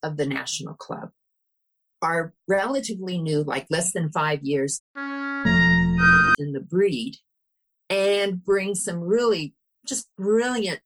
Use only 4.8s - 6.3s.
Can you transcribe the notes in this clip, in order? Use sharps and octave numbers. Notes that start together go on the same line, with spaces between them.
C#4
E1 F3 A3 A#5
A#4 D#6 G6